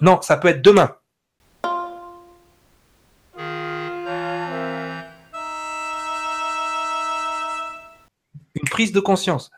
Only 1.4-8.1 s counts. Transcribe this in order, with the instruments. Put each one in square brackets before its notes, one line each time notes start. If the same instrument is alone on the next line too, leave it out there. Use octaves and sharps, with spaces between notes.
[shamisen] F4
[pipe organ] D#3 G#4 [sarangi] F4
[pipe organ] E3 A#5 G6 [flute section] C#5 A5
[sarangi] C4 [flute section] A#4 E5 F5
[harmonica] D#4 E5